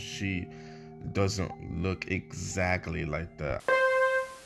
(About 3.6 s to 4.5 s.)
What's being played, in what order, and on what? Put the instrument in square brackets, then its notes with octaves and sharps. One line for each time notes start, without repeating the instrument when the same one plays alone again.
[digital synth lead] C5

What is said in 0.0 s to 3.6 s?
she doesn't look exactly like the